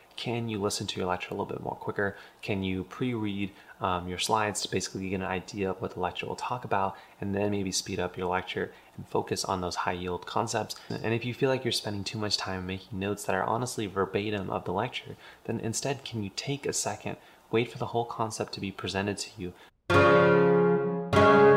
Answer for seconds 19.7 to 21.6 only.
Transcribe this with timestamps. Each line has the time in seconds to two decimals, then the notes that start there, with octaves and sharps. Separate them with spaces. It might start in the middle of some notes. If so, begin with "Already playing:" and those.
19.90 C#3 F3
21.13 C#3 G#3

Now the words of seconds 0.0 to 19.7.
can you listen to your lecture a little bit more quicker? Can you pre read um, your slides to basically get an idea of what the lecture will talk about and then maybe speed up your lecture and focus on those high yield concepts? And if you feel like you're spending too much time making notes that are honestly verbatim of the lecture, then instead, can you take a second? Wait for the whole concept to be presented to you,